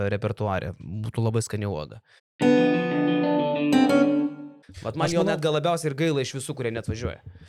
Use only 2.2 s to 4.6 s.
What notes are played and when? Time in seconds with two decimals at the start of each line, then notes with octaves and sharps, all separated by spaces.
2.41 D3 B3
2.58 F3
2.74 F3
2.91 D3
3.07 F3
3.23 D4
3.39 D3
3.56 D3
3.72 B3 C4
3.89 D3 C#4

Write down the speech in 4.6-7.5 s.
Bet man aš jo manau, net gal labiausiai ir gaila iš visų, kurie net važiuoja.